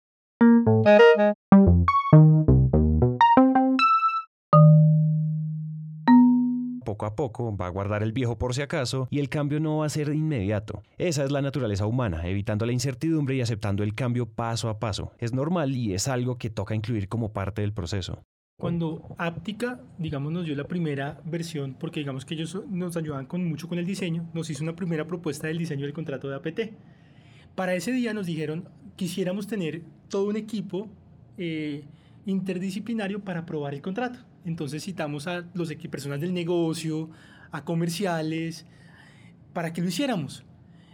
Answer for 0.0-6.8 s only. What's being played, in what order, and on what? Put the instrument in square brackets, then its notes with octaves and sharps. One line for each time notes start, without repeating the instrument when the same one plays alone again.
[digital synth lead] A#3
A2
[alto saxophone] G#3 [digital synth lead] D#5
[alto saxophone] A#4
G#3
[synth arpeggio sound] G3
F2
C#6
D#3
C2
D#2
B2
A#5
C4
C4
E6
[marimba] D#3
B3